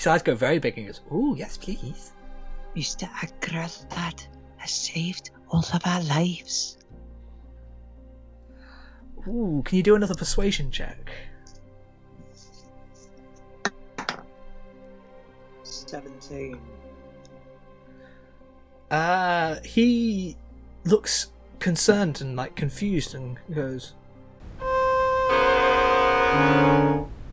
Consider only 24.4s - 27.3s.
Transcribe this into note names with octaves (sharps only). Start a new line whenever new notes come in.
C5
C#3 F3 B3 A#4
D3 C#4